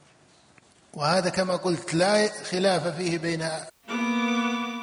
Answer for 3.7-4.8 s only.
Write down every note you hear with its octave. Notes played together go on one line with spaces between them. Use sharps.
A#3 B3 D6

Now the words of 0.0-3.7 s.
وهذا كما قلت لا خلاف فيه بين